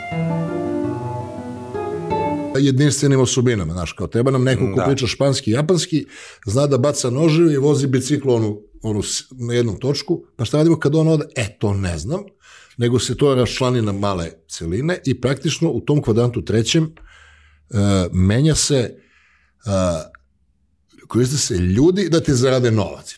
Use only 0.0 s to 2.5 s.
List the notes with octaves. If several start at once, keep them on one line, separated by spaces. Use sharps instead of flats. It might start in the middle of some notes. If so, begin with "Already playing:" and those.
Already playing: F5
E3
D4
F4
B3
B2
B2
E4
B3
B2
F4 G#4
E3
D4 A4
D4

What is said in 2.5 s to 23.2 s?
jedinstvenim osobinama, znaš, kao treba nam neko ko da. priča španski i japanski, zna da baca noževi i vozi biciklu onu, onu na jednu točku, pa šta radimo kad on ode? E, to ne znam, nego se to raščlani na male celine i praktično u tom kvadrantu trećem uh, menja se uh, koriste se ljudi da ti zarade novac.